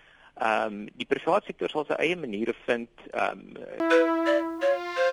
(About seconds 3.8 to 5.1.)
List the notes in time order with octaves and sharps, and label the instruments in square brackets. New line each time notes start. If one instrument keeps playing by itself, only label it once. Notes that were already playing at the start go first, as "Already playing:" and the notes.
Already playing: [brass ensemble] E4
[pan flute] B4
D5
[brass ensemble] F4 [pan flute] C#5
[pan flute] C5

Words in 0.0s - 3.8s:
Ehm um, die private sektor sal sy eie maniere vind, ehm um,